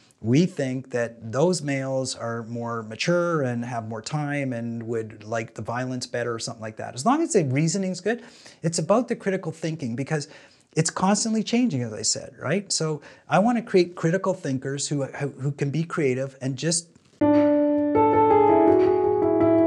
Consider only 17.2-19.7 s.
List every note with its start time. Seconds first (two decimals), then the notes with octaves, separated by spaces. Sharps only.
17.21 D4
17.95 A4
18.13 A4
18.30 G#4
18.49 E4
18.67 F#4
18.85 G#4
19.04 G#4
19.22 E4
19.40 E4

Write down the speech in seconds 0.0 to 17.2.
we think that those males are more mature and have more time and would like the violence better or something like that. As long as the reasoning's good, it's about the critical thinking because it's constantly changing, as I said, right? So I want to create critical thinkers who, who who can be creative and just